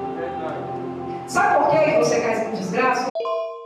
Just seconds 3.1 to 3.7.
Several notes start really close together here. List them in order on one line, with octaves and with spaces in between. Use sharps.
E5 A#4 C6